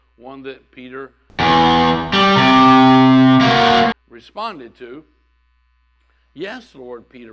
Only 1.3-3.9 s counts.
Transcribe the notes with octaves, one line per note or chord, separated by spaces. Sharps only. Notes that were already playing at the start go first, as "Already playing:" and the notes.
E2
G3
C3
A#3 F#4